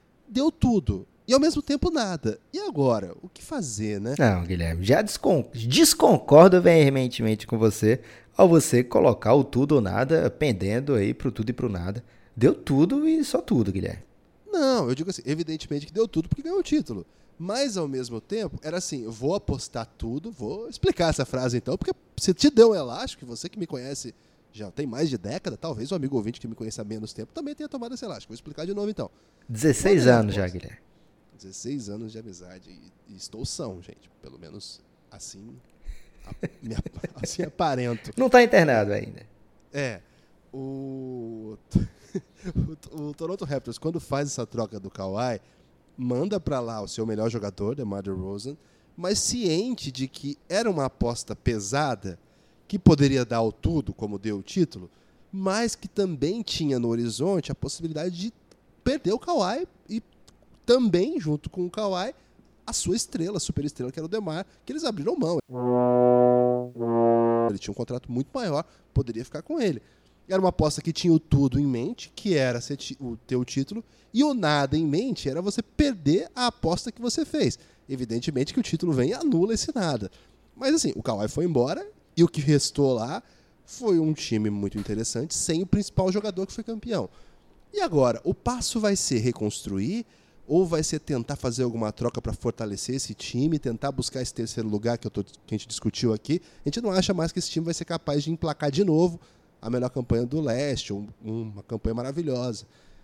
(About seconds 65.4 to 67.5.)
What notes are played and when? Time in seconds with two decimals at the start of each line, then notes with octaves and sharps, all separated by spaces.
65.52 B2
66.77 A#2